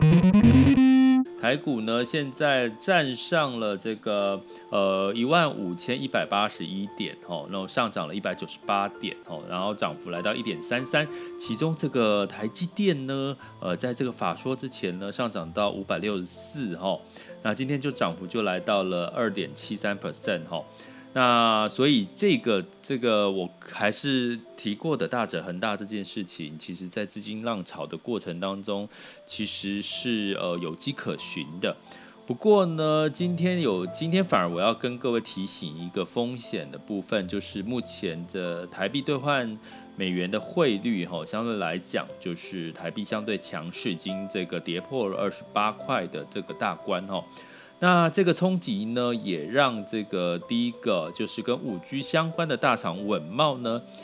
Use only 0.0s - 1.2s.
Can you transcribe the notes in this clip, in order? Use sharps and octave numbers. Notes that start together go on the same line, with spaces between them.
D#3
F3
F#3
G#3
F#2 C#3 A#3
C4
C#4
C4